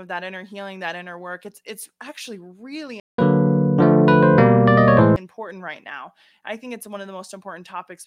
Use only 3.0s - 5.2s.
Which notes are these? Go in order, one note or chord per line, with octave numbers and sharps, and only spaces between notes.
D3 F#3 A#3 B4
D3 F3 A3
B4
C5
B2 G3 A#3
D5
D#5
C#5
A2 E3 G#3 C5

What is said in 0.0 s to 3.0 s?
of that inner healing, that inner work. It's it's actually really